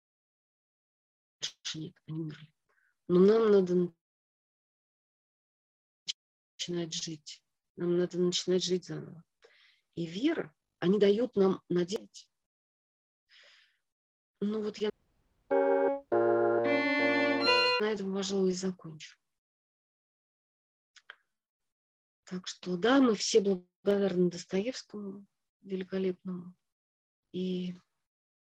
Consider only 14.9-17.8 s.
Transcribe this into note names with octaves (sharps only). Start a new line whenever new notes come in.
C#4 G4 A#4
A#2 F4 G#4
C#4 D4
A#2
B4 F6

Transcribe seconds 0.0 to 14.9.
нет, они умерли. Но нам надо начинать жить. Нам надо начинать жить заново. И вера, они дают нам надеть. Ну вот я